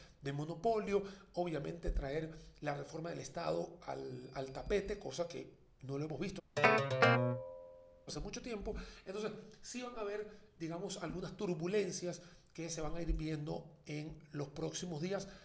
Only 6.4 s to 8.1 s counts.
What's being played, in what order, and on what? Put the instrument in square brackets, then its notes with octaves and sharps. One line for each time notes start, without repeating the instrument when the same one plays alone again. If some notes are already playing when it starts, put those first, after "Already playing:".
[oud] D3
[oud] C#3 [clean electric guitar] A3 B3
[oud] C#3
C3
[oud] B2 [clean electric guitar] A#3 C4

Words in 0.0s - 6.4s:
de monopolio, obviamente traer la reforma del Estado al, al tapete, cosa que no lo hemos visto